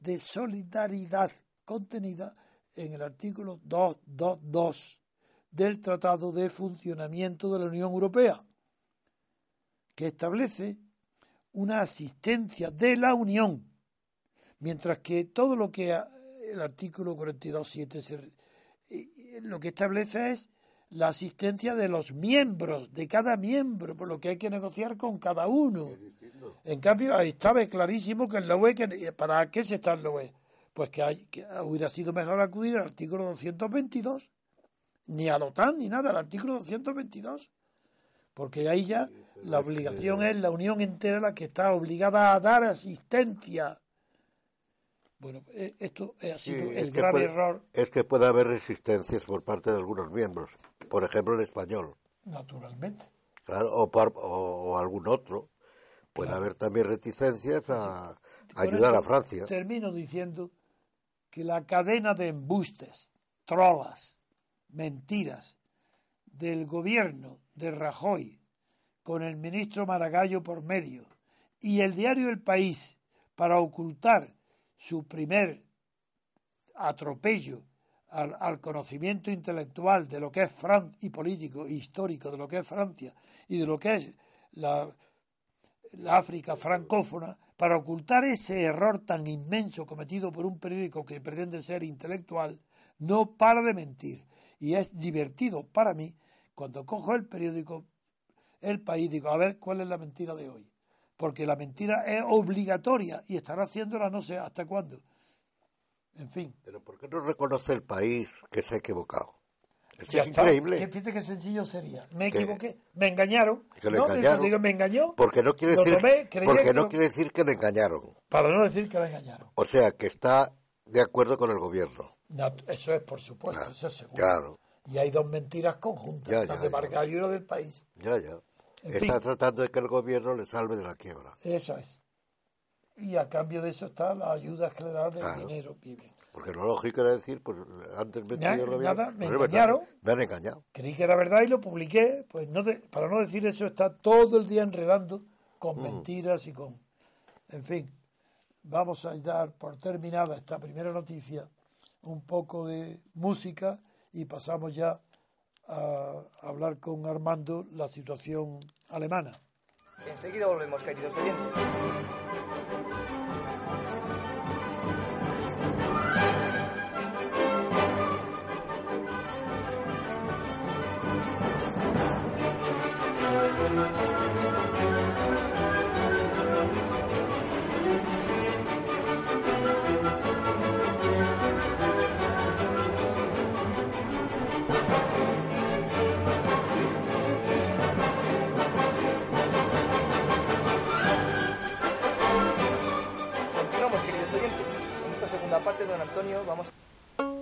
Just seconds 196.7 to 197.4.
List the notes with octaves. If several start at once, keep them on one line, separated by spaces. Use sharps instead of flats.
C#4 C#5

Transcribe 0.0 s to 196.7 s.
de solidaridad contenida en el artículo 222 del Tratado de Funcionamiento de la Unión Europea. que establece una asistencia de la Unión, mientras que todo lo que el artículo 42.7 lo que establece es la asistencia de los miembros, de cada miembro, por lo que hay que negociar con cada uno. En cambio, ahí estaba clarísimo que en la UE, que, ¿para qué se está en la UE? Pues que, hay, que hubiera sido mejor acudir al artículo 222, ni a la OTAN ni nada, al artículo 222, porque ahí ya la obligación es la Unión entera la que está obligada a dar asistencia bueno, eh, esto ha sido el grave error. Es que puede haber resistencias por parte de algunos miembros, por ejemplo el español. Naturalmente. Claro, o, algún otro. Puede haber también reticencias a, ayudar a Francia. Termino diciendo que la cadena de embustes, trolas, mentiras del gobierno de Rajoy con el ministro Maragallo por medio y el diario El País para ocultar su primer atropello al, conocimiento intelectual de lo que es Francia y político e histórico de lo que es Francia y de lo que es la, la África francófona para ocultar ese error tan inmenso cometido por un periódico que pretende ser intelectual, no para de mentir. Y es divertido para mí cuando cojo el periódico El País, digo, a ver cuál es la mentira de hoy porque la mentira es obligatoria y estará haciéndola no sé hasta cuándo. En fin. Pero ¿por qué no reconoce el país que se ha equivocado? Es increíble. ¿Qué, fíjate qué sencillo sería. Me equivoqué, me engañaron. Que le no, engañaron. Digo, me engañó. Porque no quiere decir, porque no quiere decir que le engañaron. Para no decir que le engañaron. O sea, que está de acuerdo con el gobierno. eso es, por supuesto, eso es seguro. Claro. Y hay dos mentiras conjuntas, la de Margallo y la del país. Ya, ya. Está tratando de que el gobierno le salve de la quiebra. Eso es. Y a cambio de eso está la ayuda que le da del dinero, vive. Porque lo lógico era decir, pues antes me, me, nada, me engañaron. Me han engañado. Creí que era verdad y lo publiqué. Pues no para no decir eso, está todo el día enredando con mm. mentiras y con. En fin, vamos a dar por terminada esta primera noticia, un poco de música y pasamos ya a hablar con Armando la situación alemana. Enseguida volvemos, queridos oyentes. Vamos